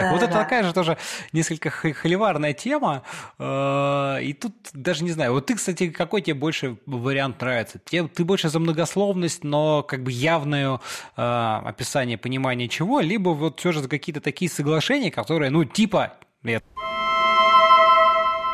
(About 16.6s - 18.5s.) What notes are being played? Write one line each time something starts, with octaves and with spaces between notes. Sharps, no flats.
E5 C6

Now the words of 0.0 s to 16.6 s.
Да, да, вот да, это да. такая же тоже несколько холиварная тема. Э, и тут даже не знаю. Вот ты, кстати, какой тебе больше вариант нравится? Тебе, ты больше за многословность, но как бы явное описание, понимание чего, либо вот все же за какие-то такие соглашения, которые, ну, типа я